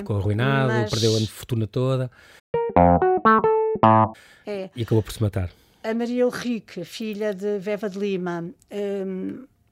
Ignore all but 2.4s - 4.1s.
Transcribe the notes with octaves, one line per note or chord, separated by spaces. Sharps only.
A#4
F2
F#4
A3
A4
A2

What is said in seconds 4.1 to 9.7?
é. e acabou por se matar a Maria Ulrich, filha de Veva de Lima, um,